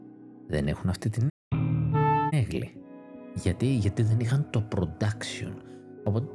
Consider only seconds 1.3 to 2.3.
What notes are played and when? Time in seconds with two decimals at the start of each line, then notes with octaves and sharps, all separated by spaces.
1.52 D#1 D#3 C4
1.94 D3 A4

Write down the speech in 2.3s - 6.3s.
έγκλη. Γιατί, γιατί δεν είχαν το production. Οπότε